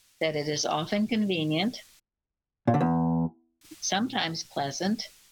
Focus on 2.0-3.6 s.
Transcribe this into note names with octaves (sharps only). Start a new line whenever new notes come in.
A#2
D3
E2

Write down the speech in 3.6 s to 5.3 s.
sometimes pleasant